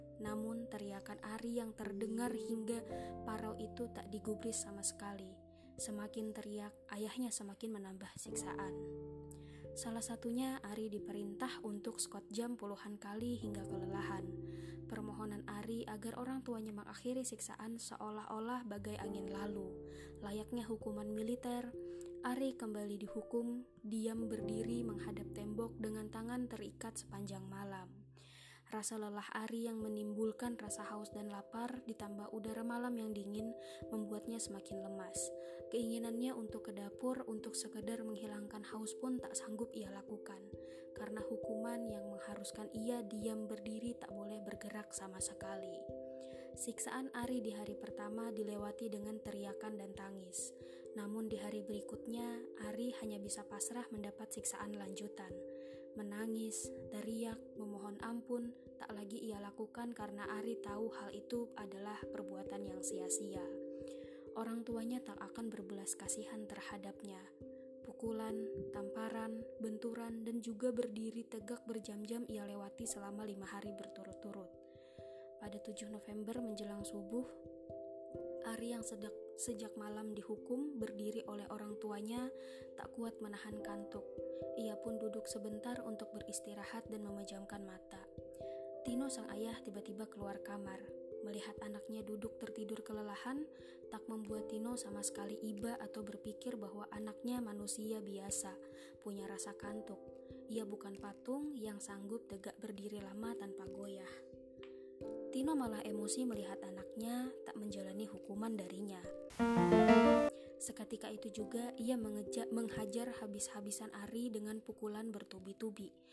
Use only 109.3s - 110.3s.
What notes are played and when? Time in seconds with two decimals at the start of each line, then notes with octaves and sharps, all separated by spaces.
109.39 A#3
109.57 F3
109.72 A3
109.79 F5
109.88 A#3 E5
110.05 D4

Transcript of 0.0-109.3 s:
namun teriakan Ari yang terdengar hingga parau itu tak digubris sama sekali. Semakin teriak, ayahnya semakin menambah siksaan. Salah satunya Ari diperintah untuk skot jam puluhan kali hingga kelelahan. Permohonan Ari agar orang tuanya mengakhiri siksaan seolah-olah bagai angin lalu. Layaknya hukuman militer, Ari kembali dihukum diam berdiri menghadap tembok dengan tangan terikat sepanjang malam. Rasa lelah Ari yang menimbulkan rasa haus dan lapar ditambah udara malam yang dingin membuatnya semakin lemas. Keinginannya untuk ke dapur untuk sekedar menghilangkan haus pun tak sanggup ia lakukan karena hukuman yang mengharuskan ia diam berdiri tak boleh bergerak sama sekali. Siksaan Ari di hari pertama dilewati dengan teriakan dan tangis. Namun di hari berikutnya, Ari hanya bisa pasrah mendapat siksaan lanjutan menangis, teriak, memohon ampun, tak lagi ia lakukan karena Ari tahu hal itu adalah perbuatan yang sia-sia. Orang tuanya tak akan berbelas kasihan terhadapnya. Pukulan, tamparan, benturan, dan juga berdiri tegak berjam-jam ia lewati selama lima hari berturut-turut. Pada 7 November menjelang subuh, Ari yang sedek, sejak malam dihukum berdiri oleh orang tuanya tak kuat menahan kantuk ia pun duduk sebentar untuk beristirahat dan memejamkan mata. Tino sang ayah tiba-tiba keluar kamar. Melihat anaknya duduk tertidur kelelahan, tak membuat Tino sama sekali iba atau berpikir bahwa anaknya manusia biasa, punya rasa kantuk. Ia bukan patung yang sanggup tegak berdiri lama tanpa goyah. Tino malah emosi melihat anaknya tak menjalani hukuman darinya.